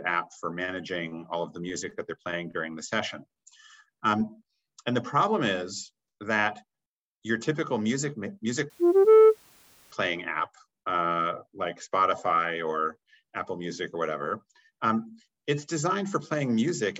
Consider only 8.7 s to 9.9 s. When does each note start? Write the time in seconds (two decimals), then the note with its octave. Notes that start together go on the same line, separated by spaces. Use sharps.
8.80 F4
8.93 G4
9.06 A4